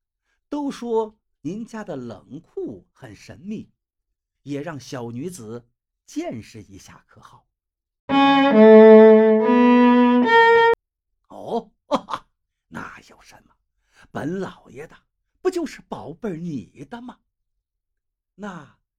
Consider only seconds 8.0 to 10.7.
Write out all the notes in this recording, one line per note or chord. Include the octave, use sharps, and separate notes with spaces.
C#4
A3
B3
A#4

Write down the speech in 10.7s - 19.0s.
哦，哦有什么？本老爷的不就是宝贝儿你的吗？那